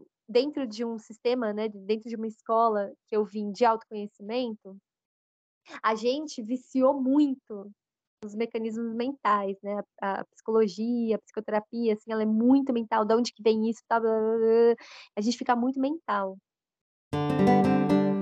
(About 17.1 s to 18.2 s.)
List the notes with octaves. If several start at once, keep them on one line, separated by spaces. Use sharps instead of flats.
D3
C4
G3
B3
D3 C4
G3 D4